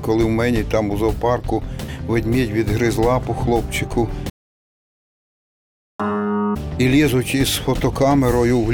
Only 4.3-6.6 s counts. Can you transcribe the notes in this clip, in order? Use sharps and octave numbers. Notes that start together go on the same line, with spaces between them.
G#2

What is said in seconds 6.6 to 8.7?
І лізуть із фотокамерою в